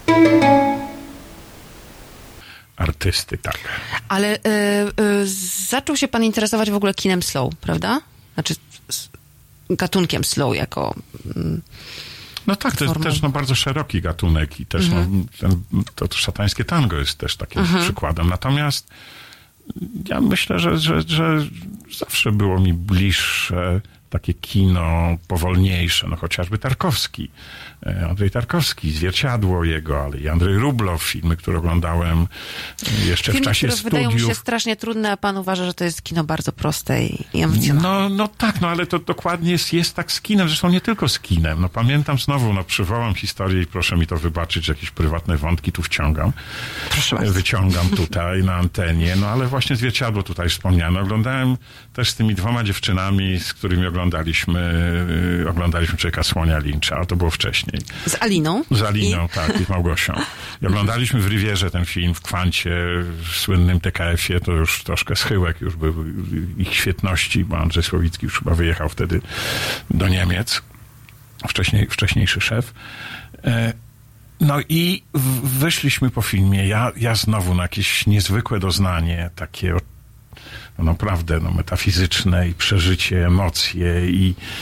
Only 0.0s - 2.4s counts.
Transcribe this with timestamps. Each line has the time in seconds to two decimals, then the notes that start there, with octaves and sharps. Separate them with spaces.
0.08 E4
0.25 D4
0.42 C#4